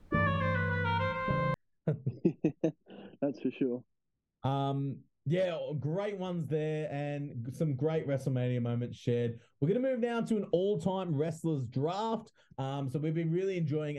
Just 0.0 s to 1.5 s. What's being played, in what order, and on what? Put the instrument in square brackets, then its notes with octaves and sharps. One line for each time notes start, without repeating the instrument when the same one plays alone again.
[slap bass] G2 E3 A3 D4 [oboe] D5
[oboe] C#5
C5
B4
B4
A#4
C5
C5
[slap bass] C#3 E3 G3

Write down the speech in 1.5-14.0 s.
That's for sure. Um, yeah, great ones there and some great WrestleMania moments shared. We're going to move now to an all time wrestlers draft. Um, so we've been really enjoying